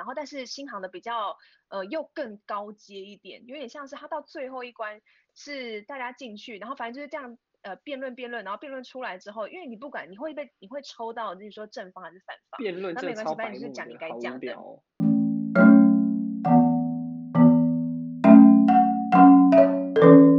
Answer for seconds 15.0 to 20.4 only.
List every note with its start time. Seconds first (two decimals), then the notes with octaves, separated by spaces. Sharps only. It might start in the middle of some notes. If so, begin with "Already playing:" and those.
Already playing: E3 A3 C#4
15.55 F#3 A3 C#4 C#5
16.45 E3 B3 F#5
17.35 E3 B3
18.24 F#3 A3 C#4 E5
18.68 F#5
19.12 F#3 C#4 F#5
19.52 E5
19.58 C#5
19.96 A4
20.02 E3 C#4 B4